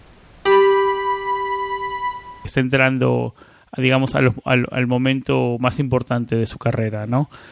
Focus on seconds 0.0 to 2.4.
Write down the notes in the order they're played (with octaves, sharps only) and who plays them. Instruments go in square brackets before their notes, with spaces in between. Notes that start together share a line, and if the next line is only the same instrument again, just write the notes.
[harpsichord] G4 [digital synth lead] B5